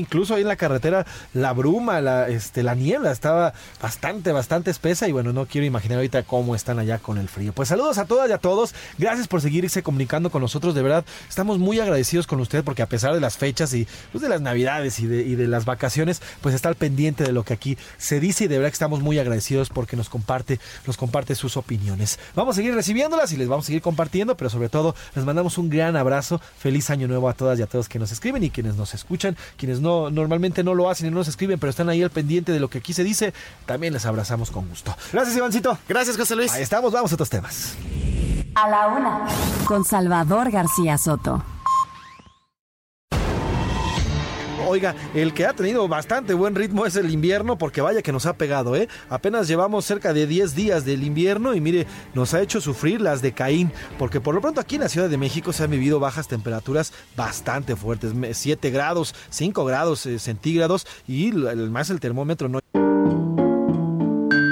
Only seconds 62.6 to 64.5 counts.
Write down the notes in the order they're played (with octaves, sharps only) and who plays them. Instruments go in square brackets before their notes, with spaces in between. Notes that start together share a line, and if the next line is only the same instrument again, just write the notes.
[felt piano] G3 D4 G4 A#4
E3
A#3 C#4 F4
E3
A3 D4
[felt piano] D3 [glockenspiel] G6